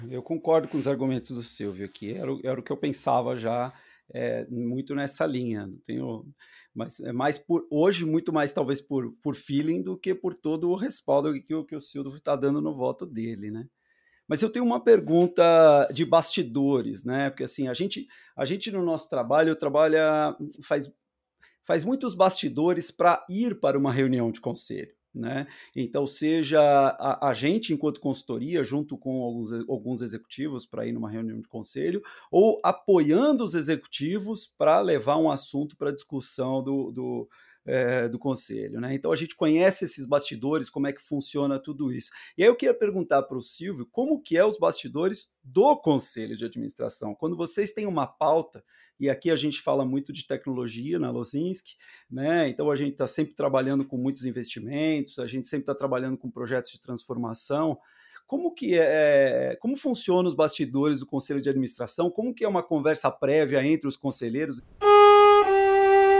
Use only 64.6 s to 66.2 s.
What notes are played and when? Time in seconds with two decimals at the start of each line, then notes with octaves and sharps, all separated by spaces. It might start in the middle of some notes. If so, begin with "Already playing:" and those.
64.83 G#4
65.45 G4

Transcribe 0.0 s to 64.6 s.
Eu concordo com os argumentos do Silvio aqui. Era, era o que eu pensava já é, muito nessa linha. Não tenho, mas é mais por hoje muito mais talvez por, por feeling do que por todo o respaldo que, que o Silvio está dando no voto dele, né? Mas eu tenho uma pergunta de bastidores, né? Porque assim, a gente, a gente no nosso trabalho trabalha, faz, faz muitos bastidores para ir para uma reunião de conselho. Né? Então, seja a, a, gente, enquanto consultoria, junto com alguns, alguns executivos para ir numa reunião de conselho, ou apoiando os executivos para levar um assunto para discussão do, do, é, do conselho. Né? Então a gente conhece esses bastidores, como é que funciona tudo isso. E aí eu queria perguntar para o Silvio como que é os bastidores do conselho de administração. Quando vocês têm uma pauta, e aqui a gente fala muito de tecnologia na Lozinski, né? Então a gente está sempre trabalhando com muitos investimentos, a gente sempre está trabalhando com projetos de transformação. Como que é, como funciona os bastidores do conselho de administração? Como que é uma conversa prévia entre os conselheiros?